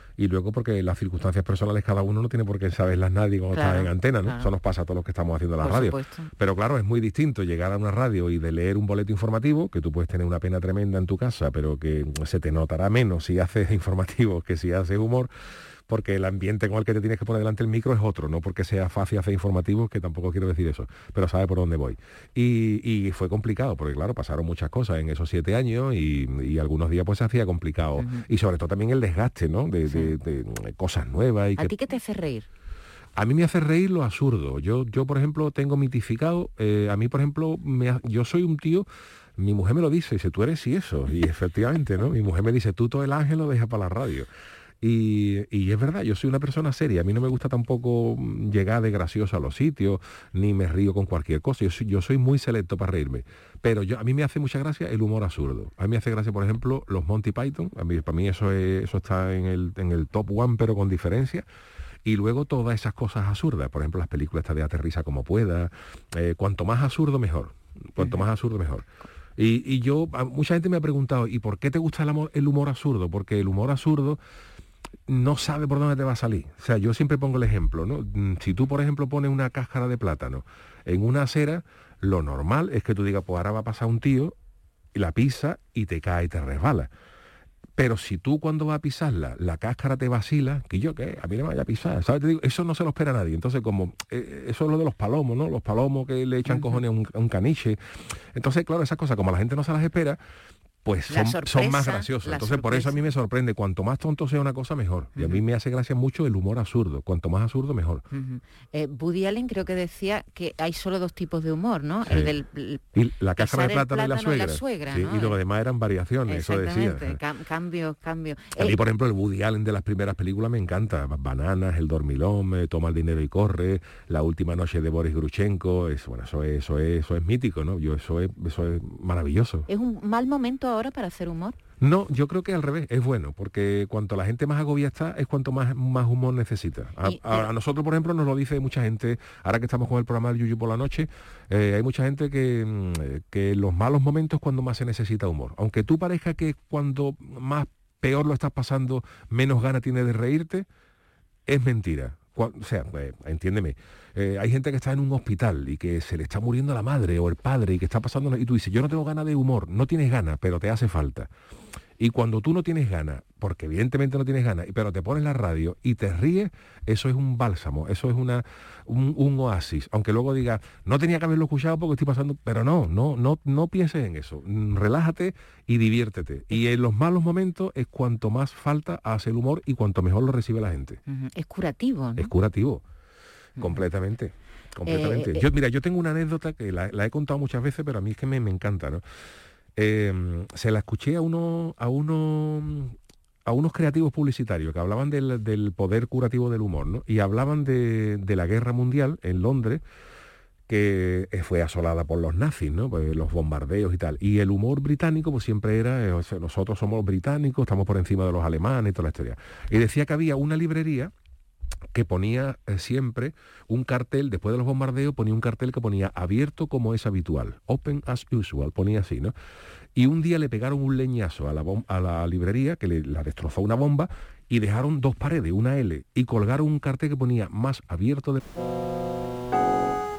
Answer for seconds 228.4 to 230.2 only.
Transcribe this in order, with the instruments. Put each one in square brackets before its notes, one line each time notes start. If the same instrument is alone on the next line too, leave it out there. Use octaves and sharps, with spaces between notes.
[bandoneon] B2 [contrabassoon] F3
[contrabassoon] F#1 [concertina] G#4 [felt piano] F#5